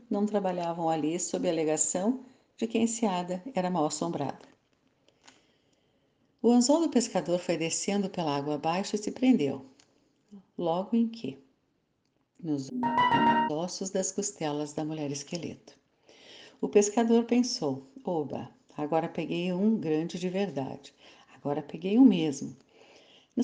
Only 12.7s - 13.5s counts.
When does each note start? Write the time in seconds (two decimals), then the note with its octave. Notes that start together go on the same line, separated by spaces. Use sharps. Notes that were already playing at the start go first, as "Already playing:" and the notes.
Already playing: B3 D4 G4
12.83 A#5
12.98 B5
13.11 A#3 D4 F#4 A#5
13.26 A#5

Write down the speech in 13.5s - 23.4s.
ossos das costelas da mulher esqueleto. O pescador pensou: oba, agora peguei um grande de verdade, agora peguei um mesmo. Na